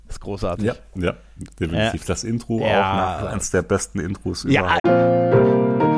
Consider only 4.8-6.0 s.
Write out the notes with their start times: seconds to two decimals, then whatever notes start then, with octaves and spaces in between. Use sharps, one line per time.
4.84 A#2 F3 C4 F4
5.32 C3 G3 A#3 G4
5.80 D#3 A#3 A#4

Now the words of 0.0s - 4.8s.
Das ist großartig. Ja, ja, definitiv. Ja. Das Intro Ja. auch eins der besten Intros Ja, überhaupt.